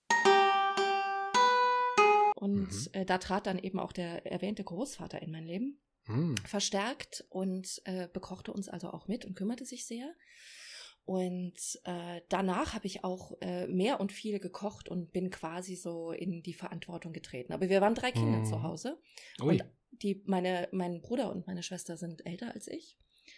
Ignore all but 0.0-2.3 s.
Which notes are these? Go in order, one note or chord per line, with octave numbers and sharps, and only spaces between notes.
A#5
G4
G4
B4
G#4